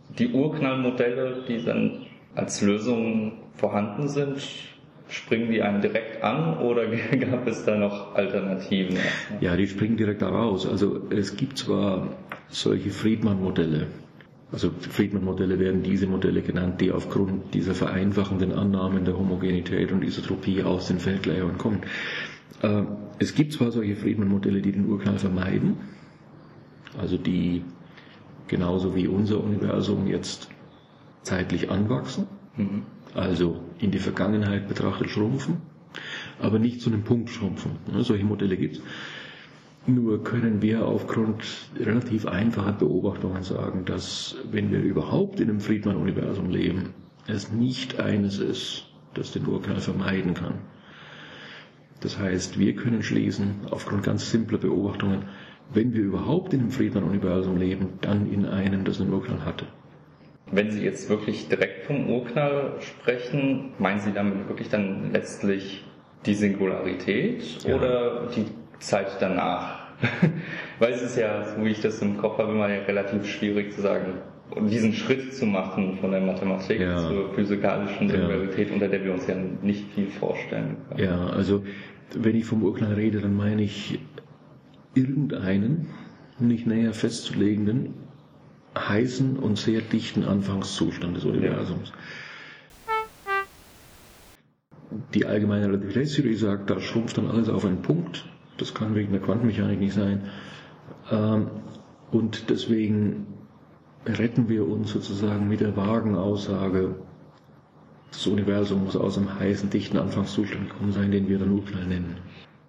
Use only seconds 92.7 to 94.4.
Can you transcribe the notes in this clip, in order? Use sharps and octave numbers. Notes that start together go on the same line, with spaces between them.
A4
G4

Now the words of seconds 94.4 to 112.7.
Die allgemeine Relativitätstheorie sagt, da schrumpft dann alles auf einen Punkt. Das kann wegen der Quantenmechanik nicht sein. Ähm, und deswegen retten wir uns sozusagen mit der vagen Aussage, das Universum muss aus einem heißen, dichten Anfangszustand gekommen sein, den wir dann Urknall nennen.